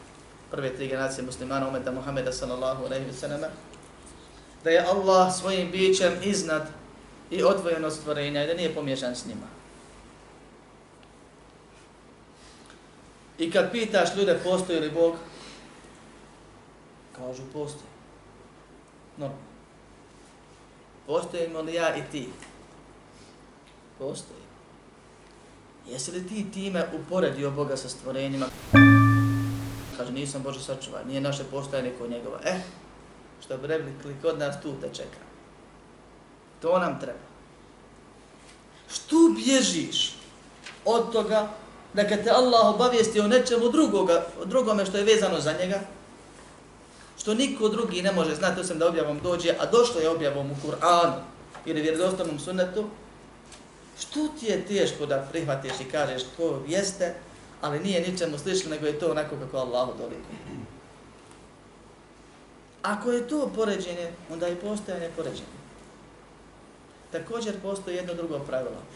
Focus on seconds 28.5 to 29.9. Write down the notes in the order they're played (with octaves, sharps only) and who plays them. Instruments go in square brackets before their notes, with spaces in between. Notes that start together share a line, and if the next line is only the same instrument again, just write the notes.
[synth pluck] A2 C#4 D6 A6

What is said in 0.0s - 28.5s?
prve tri generacije muslimana, umeta Muhammeda sallallahu alaihi sallam, da je Allah svojim bićem iznad i odvojen od stvorenja i da nije pomješan s njima. I kad pitaš ljude postoji li Bog, kažu postoji. No, postojimo li ja i ti? Postoji. Jesi li ti time uporedio Boga sa stvorenjima?